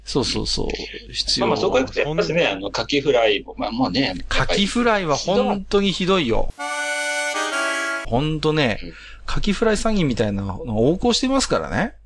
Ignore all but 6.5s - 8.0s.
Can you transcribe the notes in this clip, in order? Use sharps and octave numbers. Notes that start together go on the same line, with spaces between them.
D4 F#5
D#4 G4 G#4
C#4 E4 F6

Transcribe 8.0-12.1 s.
本当ねうん。カキフライ詐欺みたいなのが横行してますからね。